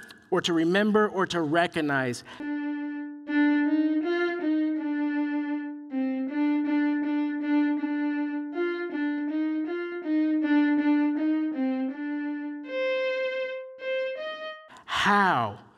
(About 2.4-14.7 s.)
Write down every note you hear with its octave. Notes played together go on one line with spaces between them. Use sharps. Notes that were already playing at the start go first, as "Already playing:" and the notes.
Already playing: D4
D4
D#4
F4
D#4
D4
C4
D4
D4
D4
D4
D4
F4
D4
D#4
F4
D#4
D4
D4
D#4
C4
D4
C5
C5
D#5